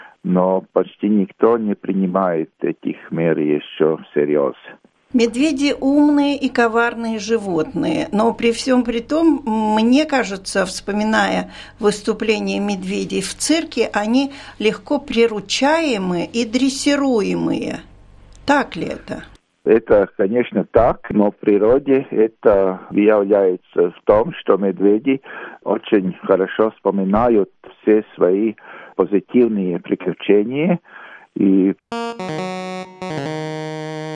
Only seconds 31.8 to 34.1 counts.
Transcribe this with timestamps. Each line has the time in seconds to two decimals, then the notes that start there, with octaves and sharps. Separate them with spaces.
31.92 A#3
32.19 F#3
32.29 D#3
32.38 F#3
33.02 F#3
33.10 D#3
33.17 C#3
33.26 D#3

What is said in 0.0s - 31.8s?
но почти никто не принимает этих мер еще всерьез. Медведи умные и коварные животные, но при всем при том, мне кажется, вспоминая выступления медведей в цирке, они легко приручаемые и дрессируемые. Так ли это? Это, конечно, так, но в природе это является в том, что медведи очень хорошо вспоминают все свои позитивные приключения, и